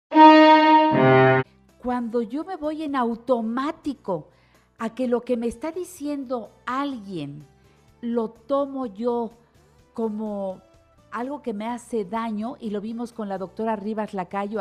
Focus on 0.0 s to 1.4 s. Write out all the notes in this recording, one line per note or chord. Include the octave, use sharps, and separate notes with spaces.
D#4
C3